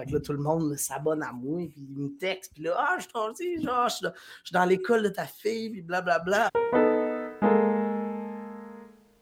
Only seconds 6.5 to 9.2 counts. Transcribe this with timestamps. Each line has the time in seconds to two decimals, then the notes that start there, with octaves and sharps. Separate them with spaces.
6.55 A#4
6.72 B3 D#4 A4
7.42 G#3 A#3 A4